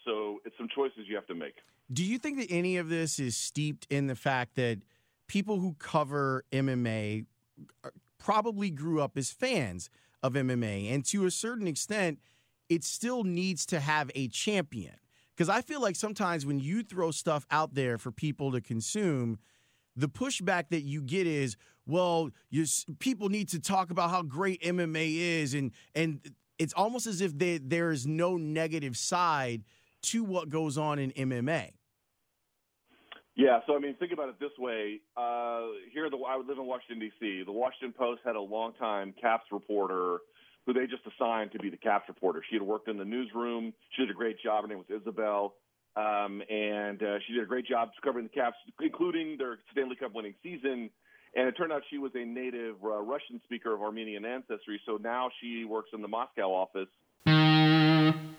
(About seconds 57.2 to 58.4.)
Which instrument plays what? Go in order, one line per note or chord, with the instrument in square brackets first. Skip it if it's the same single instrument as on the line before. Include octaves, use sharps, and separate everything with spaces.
[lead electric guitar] D#3